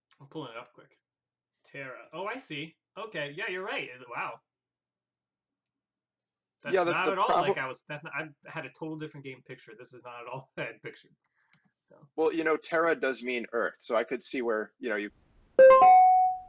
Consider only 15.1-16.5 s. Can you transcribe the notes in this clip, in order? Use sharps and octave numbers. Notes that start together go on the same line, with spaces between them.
C5
C6
F#5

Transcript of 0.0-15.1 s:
I'm pulling it up quick. TERA. Oh, I see. Okay. Yeah, you're right. Wow. That's Yeah, the- not the at all like I was. That's not, I had a total different game picture. This is not at all what I had pictured. Well, you know, TERA does mean Earth, so I could see where you know you